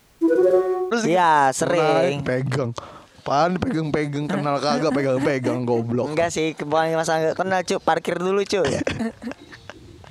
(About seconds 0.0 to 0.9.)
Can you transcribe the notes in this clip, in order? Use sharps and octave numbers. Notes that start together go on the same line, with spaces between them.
E4
B4
F#4
C#5
F#4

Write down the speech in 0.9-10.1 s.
Terus Iya, sering. Naik, pegang. Pan pegang-pegang kenal kagak pegang-pegang goblok. Enggak sih, bukan masa enggak kenal cu, parkir dulu cu. Iya.